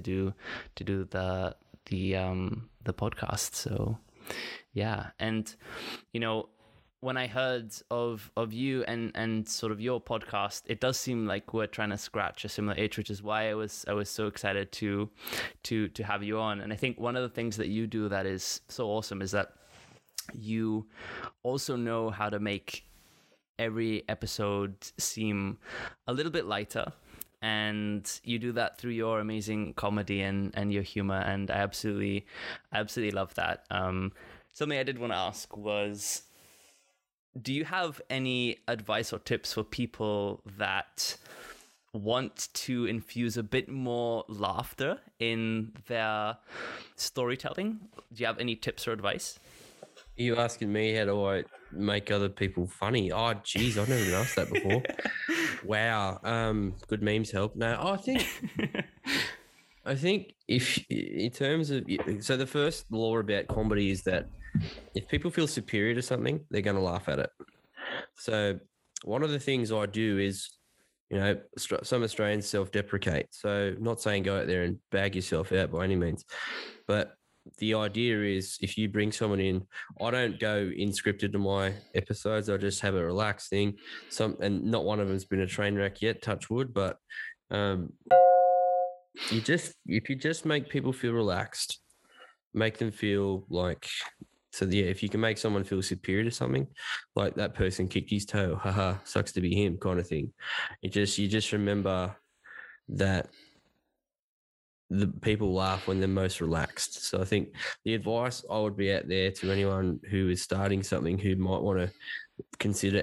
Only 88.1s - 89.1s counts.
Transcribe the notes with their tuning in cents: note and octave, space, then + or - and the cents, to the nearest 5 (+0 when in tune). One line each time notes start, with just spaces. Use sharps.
C5 +25 F#5 -45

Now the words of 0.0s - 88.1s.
do to do the the um, the podcast. So yeah. And you know when I heard of of you and and sort of your podcast, it does seem like we're trying to scratch a similar itch, which is why I was I was so excited to to to have you on. And I think one of the things that you do that is so awesome is that you also know how to make every episode seem a little bit lighter. And you do that through your amazing comedy and, and your humor, and I absolutely, absolutely love that. Um, something I did want to ask was, do you have any advice or tips for people that want to infuse a bit more laughter in their storytelling? Do you have any tips or advice? Are you asking me how do I make other people funny? Oh, geez, I've never been asked that before. wow, um, good memes help. No, I think, I think if in terms of so the first law about comedy is that if people feel superior to something, they're going to laugh at it. So one of the things I do is you know, some Australians self deprecate. So, not saying go out there and bag yourself out by any means, but the idea is if you bring someone in, I don't go in scripted to my episodes. I just have a relaxed thing. Some and not one of them's been a train wreck yet, touch wood, but um,